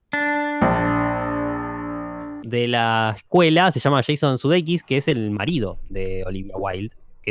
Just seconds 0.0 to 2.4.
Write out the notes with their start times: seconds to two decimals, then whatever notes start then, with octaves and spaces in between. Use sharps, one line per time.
0.13 D4
0.61 A#1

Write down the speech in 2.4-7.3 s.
de la escuela, se llama Jason Sudeikis, que es el marido de Olivia Wilde, que